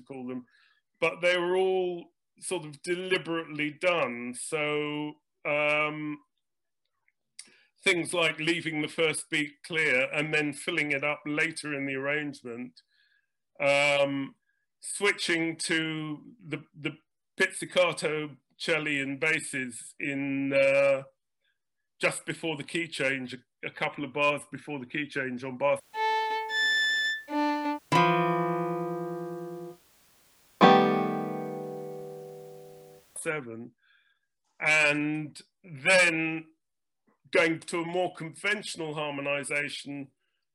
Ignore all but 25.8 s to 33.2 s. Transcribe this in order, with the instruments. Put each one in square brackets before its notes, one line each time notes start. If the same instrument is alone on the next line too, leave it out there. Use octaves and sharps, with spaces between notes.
[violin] A4
A6
D4
[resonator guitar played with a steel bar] E3 F3
[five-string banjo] D#3 G3 A3 B3 G4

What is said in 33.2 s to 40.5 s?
seven, and then going to a more conventional harmonization